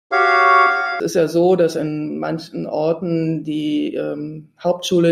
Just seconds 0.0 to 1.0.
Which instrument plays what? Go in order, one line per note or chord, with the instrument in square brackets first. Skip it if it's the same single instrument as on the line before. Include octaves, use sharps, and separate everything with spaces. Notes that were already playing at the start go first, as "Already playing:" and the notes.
[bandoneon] F#4 G4 C#5 [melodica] F5